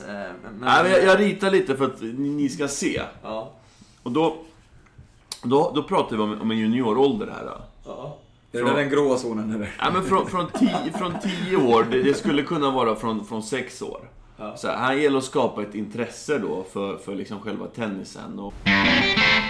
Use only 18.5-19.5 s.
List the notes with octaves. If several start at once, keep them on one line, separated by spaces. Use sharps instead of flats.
G2
E2 C#4
G4
A3 C5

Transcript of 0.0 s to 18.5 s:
eh, Men, Nej, men jag, jag ritar lite för att ni, ska se. Ja. Och då, då, då pratar vi om, om en juniorålder här. Då. ja. Är det där den gråa zonen eller? Ja, men från, från, tio, från tio år, det, det skulle kunna vara från, från sex år. Ja. Så här, här gäller att skapa ett intresse då för, för liksom själva tennisen och